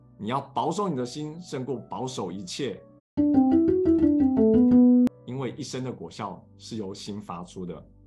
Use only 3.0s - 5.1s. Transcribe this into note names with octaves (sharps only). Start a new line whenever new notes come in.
D4
C4
E4
F#4
E4
E4
D4
C4
A3
B3
B3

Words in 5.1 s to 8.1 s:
因为一生的果效是由心发出的。